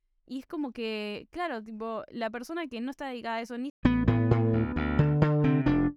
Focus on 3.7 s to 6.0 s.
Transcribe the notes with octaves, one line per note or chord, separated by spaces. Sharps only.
A1 B3
A2 B3
A2
D2
D2
D3
D3
C3 C4
F1 D4